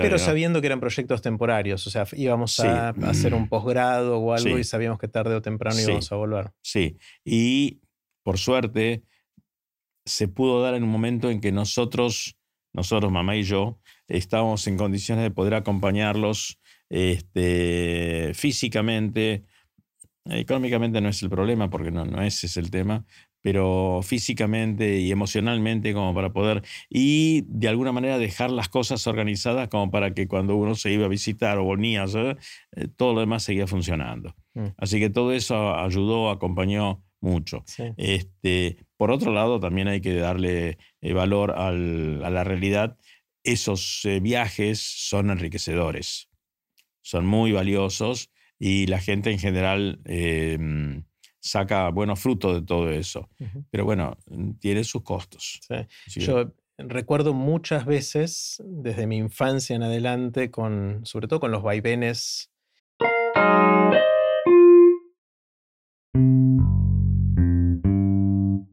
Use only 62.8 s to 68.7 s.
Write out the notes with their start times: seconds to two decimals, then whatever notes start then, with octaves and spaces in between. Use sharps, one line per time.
63.01 A#4 F5
63.36 F#3 G#3 D#4 D#5 F6
63.92 C5 D5 D#5
64.46 F4
66.15 C3
66.59 F#1
67.37 F2
67.85 G2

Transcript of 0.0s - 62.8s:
Pero sabiendo que eran proyectos temporarios, o sea, íbamos a, hacer un posgrado o algo y sabíamos que tarde o temprano íbamos a volver. Sí, y por suerte se pudo dar en un momento en que nosotros, nosotros, mamá y yo, estábamos en condiciones de poder acompañarlos este, físicamente. Económicamente no es el problema, porque no, no ese es el tema, pero físicamente y emocionalmente como para poder y de alguna manera dejar las cosas organizadas como para que cuando uno se iba a visitar o venía, eh, todo lo demás seguía funcionando. Mm. Así que todo eso ayudó, acompañó mucho. Este, por otro lado, también hay que darle eh, valor a la realidad. Esos eh, viajes son enriquecedores, son muy valiosos y la gente en general saca buenos frutos de todo eso. Pero bueno, tiene sus costos. Yo recuerdo muchas veces, desde mi infancia en adelante, con, sobre todo con los vaivenes